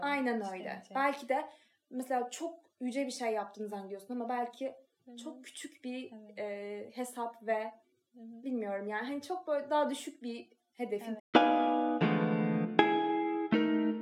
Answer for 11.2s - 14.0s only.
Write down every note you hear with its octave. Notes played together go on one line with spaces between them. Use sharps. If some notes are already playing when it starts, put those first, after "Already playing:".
B3 D#4 B4 D5 F5 G#5
D3 E3 F3 G#3 A3 B3
E4 G#4 G#5
A3 D#4 A#4